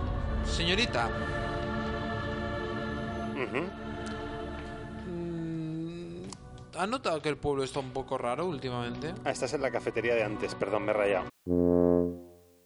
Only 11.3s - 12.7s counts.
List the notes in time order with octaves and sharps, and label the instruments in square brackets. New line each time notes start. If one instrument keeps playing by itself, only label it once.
[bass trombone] F2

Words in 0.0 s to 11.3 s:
señorita, ¿ha notado que el pueblo está un poco raro últimamente? Ah, estás en la cafetería de antes. Perdón, me he rayado.